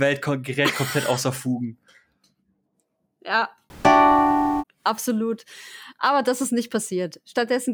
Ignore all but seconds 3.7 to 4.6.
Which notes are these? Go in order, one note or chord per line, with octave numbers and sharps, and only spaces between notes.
D4 E4 F#4 G4 D5 D6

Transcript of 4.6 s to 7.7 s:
absolut. Aber das ist nicht passiert. Stattdessen